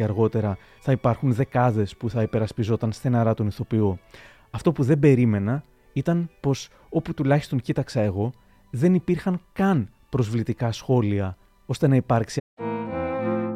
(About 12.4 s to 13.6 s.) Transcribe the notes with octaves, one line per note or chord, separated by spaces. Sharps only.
A2 E3 A#3
E2 E3 C4
A2 F3